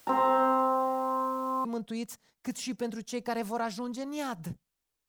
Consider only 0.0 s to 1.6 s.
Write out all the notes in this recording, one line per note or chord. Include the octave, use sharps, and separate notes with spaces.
C4 A#5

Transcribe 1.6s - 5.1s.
mântuiți, cât și pentru cei care vor ajunge în iad?